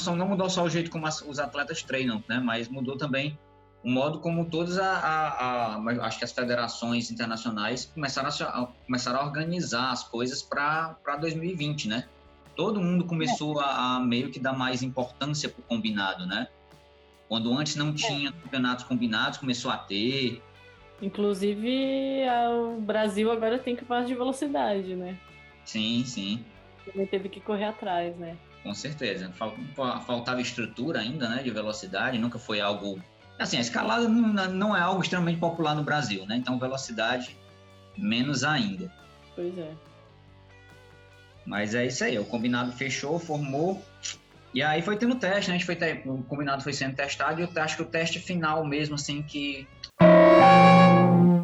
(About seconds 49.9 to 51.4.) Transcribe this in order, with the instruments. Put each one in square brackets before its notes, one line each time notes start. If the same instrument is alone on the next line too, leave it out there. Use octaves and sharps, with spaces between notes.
[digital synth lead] F3 [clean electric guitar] E4 D#5 [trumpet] C#5
[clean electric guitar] B1 G5